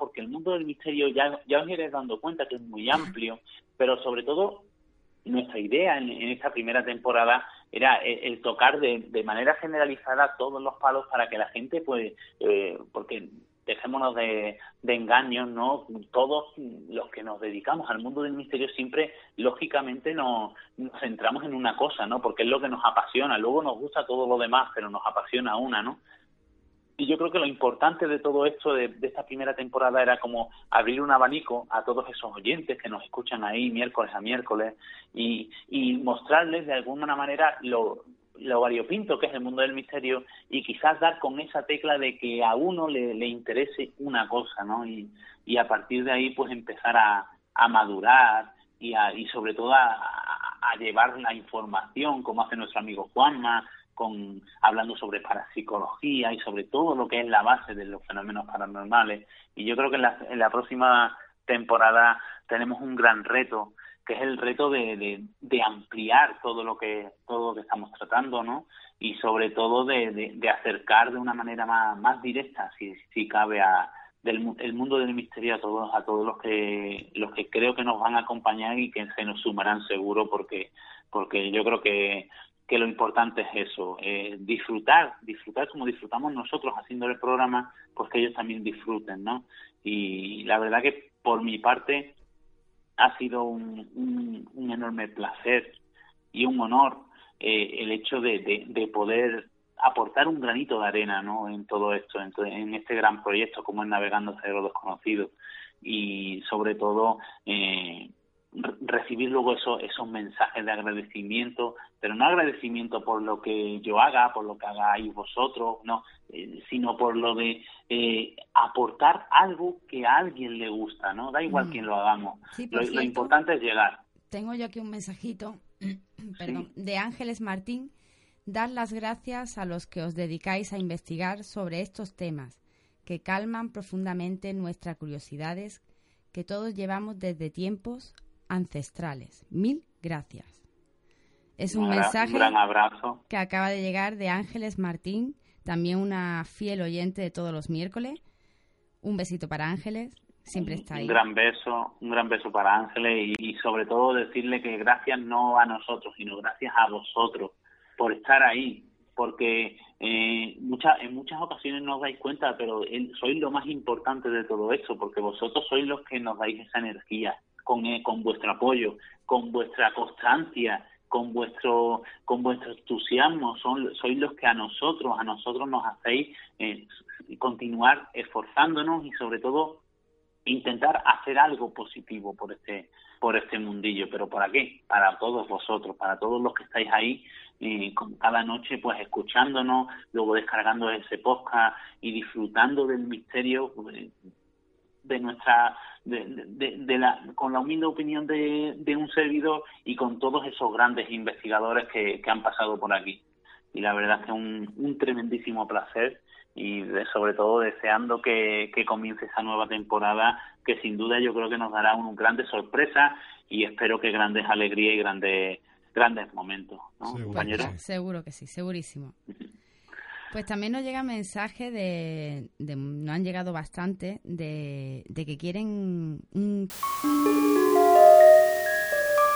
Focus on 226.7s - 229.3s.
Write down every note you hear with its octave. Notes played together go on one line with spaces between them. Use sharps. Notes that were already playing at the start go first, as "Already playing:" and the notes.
C#6
D4
G#4
F#4
F5
D#5
A#6
G#6
D5
D6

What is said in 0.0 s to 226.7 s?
Porque el mundo del misterio ya ya os iréis dando cuenta que es muy amplio, pero sobre todo nuestra idea en, esta primera temporada era el, tocar de, manera generalizada todos los palos para que la gente, pues, eh, porque dejémonos de, engaños, ¿no? Todos los que nos dedicamos al mundo del misterio siempre, lógicamente, nos, nos centramos en una cosa, ¿no? Porque es lo que nos apasiona. Luego nos gusta todo lo demás, pero nos apasiona una, ¿no? Y yo creo que lo importante de todo esto, de, esta primera temporada, era como abrir un abanico a todos esos oyentes que nos escuchan ahí miércoles a miércoles y, mostrarles de alguna manera lo, lo variopinto que es el mundo del misterio y quizás dar con esa tecla de que a uno le, le interese una cosa, ¿no? Y, y a partir de ahí, pues empezar a, a madurar y, a, y sobre todo a llevar la información, como hace nuestro amigo Juanma, con hablando sobre parapsicología y sobre todo lo que es la base de los fenómenos paranormales. Y yo creo que en la, en la próxima temporada tenemos un gran reto, que es el reto de, de, ampliar todo lo que todo lo que estamos tratando, ¿no? Y sobre todo de, de, acercar de una manera más, más directa, si, si cabe, a del el mundo del misterio a todos a todos los que los que creo que nos van a acompañar y que se nos sumarán seguro porque porque yo creo que que lo importante es eso, eh, disfrutar, disfrutar como disfrutamos nosotros haciendo el programa, pues que ellos también disfruten, ¿no? Y la verdad que por mi parte ha sido un, enorme placer y un honor eh, el hecho de, de, poder aportar un granito de arena ¿no? en todo esto, en, en este gran proyecto como es Navegando lo desconocido y sobre todo eh, recibir luego eso, esos mensajes de agradecimiento, pero no agradecimiento por lo que yo haga, por lo que hagáis vosotros, no, eh, sino por lo de eh, aportar algo que a alguien le gusta, ¿no? Da igual mm. quién lo hagamos. lo, importante es llegar. Tengo yo aquí un mensajito, perdón, de Ángeles Martín. Dar las gracias a los que os dedicáis a investigar sobre estos temas, que calman profundamente nuestras curiosidades que todos llevamos desde tiempos ancestrales. Mil gracias. Es un, mensaje abrazo. que acaba de llegar de Ángeles Martín, también una fiel oyente de todos los miércoles. Un besito para Ángeles, siempre está ahí. Un gran beso, un gran beso para Ángeles y, sobre todo decirle que gracias no a nosotros, sino gracias a vosotros por estar ahí, porque eh, muchas en muchas ocasiones no os dais cuenta, pero sois lo más importante de todo esto, porque vosotros sois los que nos dais esa energía, con, eh, con vuestro apoyo, con vuestra constancia, con vuestro con vuestro entusiasmo. Son sois los que a nosotros a nosotros nos hacéis eh, continuar esforzándonos y sobre todo intentar hacer algo positivo por este por este mundillo. Pero para qué para todos vosotros para todos los que estáis ahí eh, cada noche pues escuchándonos luego descargando ese podcast y disfrutando del misterio pues, de nuestra de, la, con la humilde opinión de, un servidor y con todos esos grandes investigadores que, han pasado por aquí. Y la verdad es que es un, tremendísimo placer y sobre todo deseando que, comience esa nueva temporada que sin duda yo creo que nos dará un, grandes sorpresas y espero que grandes alegrías y grandes grandes momentos, ¿no, Seguro que sí, segurísimo. Pues también nos llega mensaje de, de no han llegado bastante, de, que quieren un